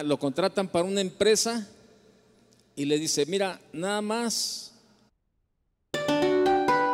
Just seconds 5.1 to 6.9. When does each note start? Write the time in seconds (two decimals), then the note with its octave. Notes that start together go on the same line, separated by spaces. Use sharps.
5.94 D5
6.08 D4
6.22 F#4
6.46 G5
6.68 B4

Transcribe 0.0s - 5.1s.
lo contratan para una empresa y le dice, mira, nada más